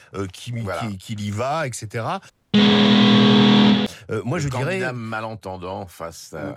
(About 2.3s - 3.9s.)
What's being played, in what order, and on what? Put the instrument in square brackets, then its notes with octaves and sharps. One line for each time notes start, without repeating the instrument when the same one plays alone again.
[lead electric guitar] G#3 B3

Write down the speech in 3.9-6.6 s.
Euh, moi, Le je dirais malentendant face